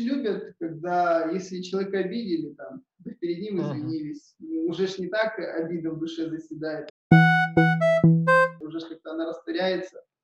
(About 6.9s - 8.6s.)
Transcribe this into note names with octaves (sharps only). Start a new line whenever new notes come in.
E3 F#5
E3 F#5
E5
E3
C5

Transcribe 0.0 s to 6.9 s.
любят, когда, если человека обидели, там, перед ним извинились. Uh-huh. Уже ж не так обида в душе заседает,